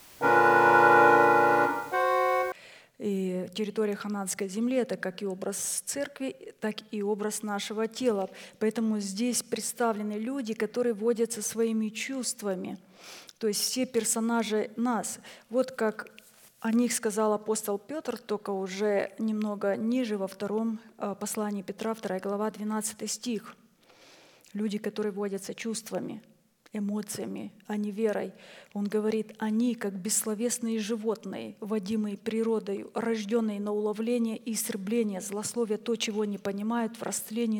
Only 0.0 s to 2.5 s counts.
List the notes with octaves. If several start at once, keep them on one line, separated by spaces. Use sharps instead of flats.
A#2 D3 C#4 D4 A#4 B4
F#4 C5 F#5